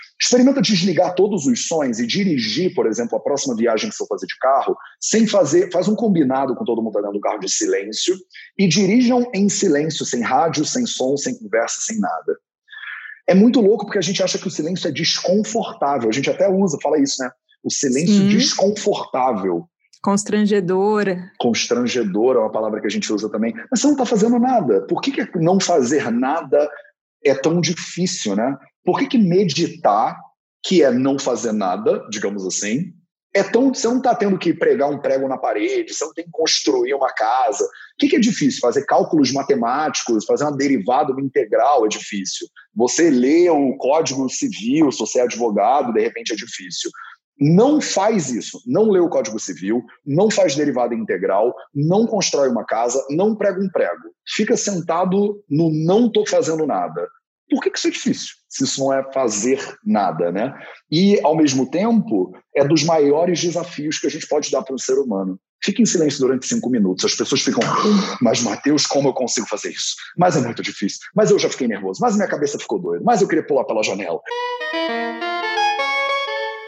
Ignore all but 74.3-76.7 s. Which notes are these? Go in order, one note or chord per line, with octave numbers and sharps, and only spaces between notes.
B4
D#5
E4
A#3
F4
A4
G#5
C#5
C#5
A4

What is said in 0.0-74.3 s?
experimenta desligar todos os sons e dirigir, por exemplo, a próxima viagem que você for fazer de carro, sem fazer, faz um combinado com todo mundo dentro do carro de silêncio e dirijam em silêncio, sem rádio, sem som, sem conversa, sem nada. É muito louco porque a gente acha que o silêncio é desconfortável. A gente até usa, fala isso, né? o silêncio Sim. desconfortável. Constrangedora. Constrangedora é uma palavra que a gente usa também. Mas você não está fazendo nada. Por que, que não fazer nada é tão difícil, né? Por que, que meditar, que é não fazer nada, digamos assim, é tão. Você não está tendo que pregar um prego na parede, você não tem que construir uma casa. O que, que é difícil? Fazer cálculos matemáticos, fazer uma derivada, uma integral é difícil. Você lê o código civil, se você é advogado, de repente é difícil não faz isso, não lê o Código Civil, não faz derivada integral, não constrói uma casa, não prega um prego. Fica sentado no não estou fazendo nada. Por que, que isso é difícil? Se isso não é fazer nada, né? E, ao mesmo tempo, é dos maiores desafios que a gente pode dar para o ser humano. Fique em silêncio durante cinco minutos. As pessoas ficam, mas Mateus, como eu consigo fazer isso? Mas é muito difícil. Mas eu já fiquei nervoso. Mas minha cabeça ficou doida. Mas eu queria pular pela janela.